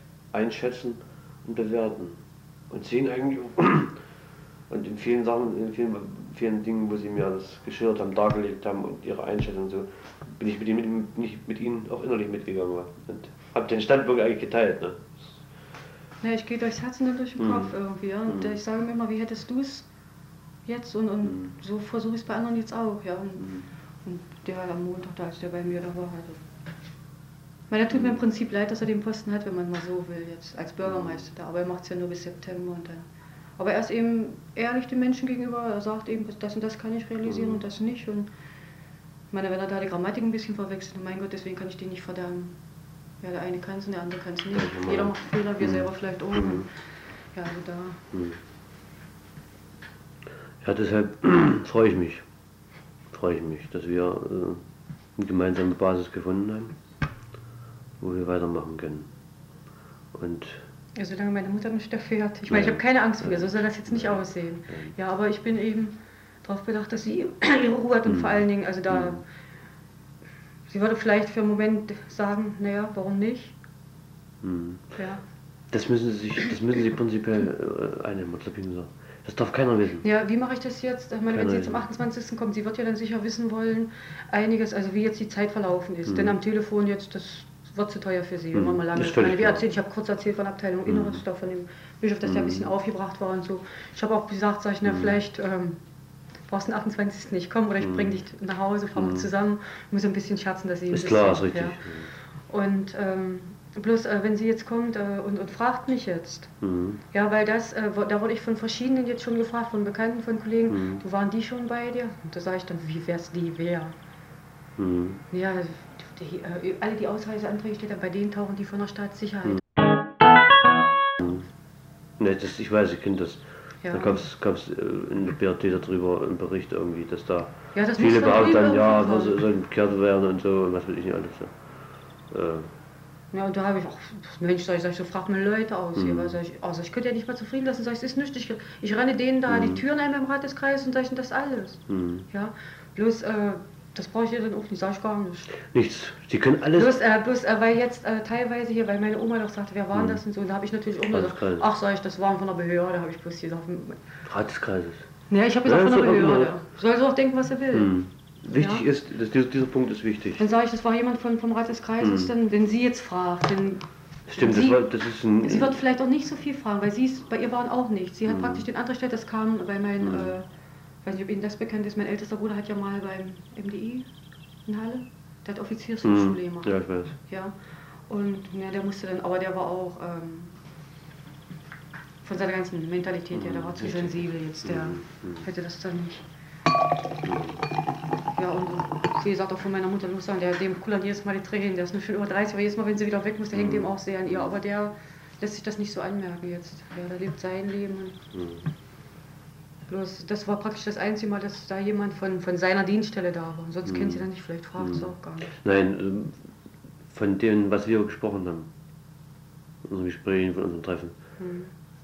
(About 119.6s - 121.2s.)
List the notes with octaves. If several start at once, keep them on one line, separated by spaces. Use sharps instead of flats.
D#3 G#3 C#4
E3 B3 A4
B4
C#5
E3 B3 C#5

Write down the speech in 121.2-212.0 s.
auf. Ne, das, ich weiß, ich kenne das. Ja. Da gab es äh, in der BRT darüber einen Bericht irgendwie, dass da Ja, das viele ihm dann, ja, was sollen bekehrt werden und so und was weiß ich nicht alles. Ja. Äh, Ja, und da habe ich auch, Mensch, sag ich, sag ich, so frag mal Leute aus hier, Mhm. weil sag ich, also ich könnte ja nicht mal zufrieden lassen, sag ich, es ist nichts, ich, ich renne denen da Mhm. die Türen ein beim Rat des Kreises und sag ich, das alles. hm. Ja, bloß, äh, das brauche ich dir dann auch nicht, sag ich gar nicht. Nichts. Sie können alles. Bloß, äh, bloß äh, weil jetzt äh, teilweise hier, weil meine Oma doch sagte, wer war denn Mhm. das und so, und da habe ich natürlich auch gesagt, klar. ach sag ich, das waren von der Behörde, habe ich bloß gesagt. Rat des Kreises. Ja, ich habe gesagt Ja, von der Behörde. Soll sie auch denken, was sie will. Hm. Wichtig Ja. ist, dass dieser, dieser Punkt ist wichtig. Dann sage ich, das war jemand von, vom Rat des Kreises, Mhm. dann, den sie jetzt fragt. Denn Stimmt, das, sie, war, das ist ein. sie wird vielleicht auch nicht so viel fragen, weil sie ist, bei ihr waren auch nichts. Sie hat Mhm. praktisch den Antrag gestellt, das kam bei meinem, Mhm. äh, weiß nicht, ob Ihnen das bekannt ist, mein ältester Bruder hat ja mal beim MDI in Halle, der hat Offiziershochschule hm. gemacht. Ja, ich weiß. Ja, und ja, der musste dann, aber der war auch ähm, von seiner ganzen Mentalität her, der war zu Richtig. sensibel jetzt, der Mhm, mhm. hätte das dann nicht. Ja, und wie gesagt, auch von meiner Mutter los sagen, der, dem kullern jedes Mal die Tränen, der ist nur schon über 30, aber jedes Mal, wenn sie wieder weg muss, der hängt Mhm. dem auch sehr an ihr, aber der lässt sich das nicht so anmerken jetzt. Ja, der lebt sein Leben und. Bloß, das war praktisch das einzige Mal, dass da jemand von, von seiner Dienststelle da war. Sonst Mhm. kennt sie dann nicht, vielleicht fragt sie Mhm. auch gar nicht. Nein, ähm, von dem, was wir gesprochen haben, in unseren Gesprächen, von unseren Treffen, Hm.